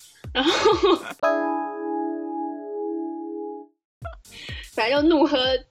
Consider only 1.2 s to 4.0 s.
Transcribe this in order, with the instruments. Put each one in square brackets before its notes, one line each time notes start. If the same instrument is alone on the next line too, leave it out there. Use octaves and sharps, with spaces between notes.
[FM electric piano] D4 E4 G#4 G#5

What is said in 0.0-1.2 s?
然后